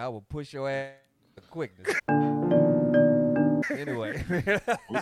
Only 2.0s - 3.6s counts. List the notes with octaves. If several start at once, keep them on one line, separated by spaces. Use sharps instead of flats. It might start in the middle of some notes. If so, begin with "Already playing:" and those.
A#2 D3 D4
F3
B2 D#3 D5
B2 D#3 D5
B2 D#3 D4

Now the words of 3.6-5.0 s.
Anyway. We